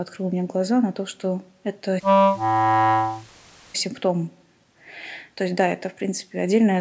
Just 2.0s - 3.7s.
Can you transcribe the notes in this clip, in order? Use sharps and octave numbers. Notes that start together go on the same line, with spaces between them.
G3
A2